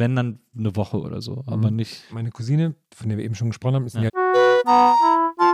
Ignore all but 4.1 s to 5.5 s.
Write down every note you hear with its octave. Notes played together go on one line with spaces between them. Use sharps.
F#4
B4
B3 A#5
E4
F4 A5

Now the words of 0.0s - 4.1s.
Wenn dann eine Woche oder so, aber Mhm. nicht. Meine Cousine, von der wir eben schon gesprochen haben, ist ein Ja.